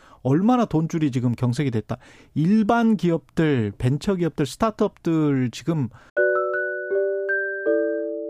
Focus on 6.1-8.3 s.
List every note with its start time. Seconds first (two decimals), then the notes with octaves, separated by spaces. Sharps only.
6.17 F#4 B4 D5 F#6
6.35 E6
6.54 F#6
6.91 G4 D5
7.29 G6
7.66 E4 A4 D5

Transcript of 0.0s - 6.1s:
얼마나 돈줄이 지금 경색이 됐다. 일반 기업들, 벤처 기업들, 스타트업들 지금